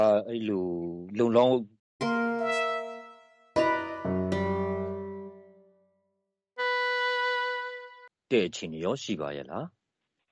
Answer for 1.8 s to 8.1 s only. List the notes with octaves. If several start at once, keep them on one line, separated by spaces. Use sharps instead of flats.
A#3 A#4 C6
E5
E4 B4 D5 D#5 A#5 B5
F#2
G3
B4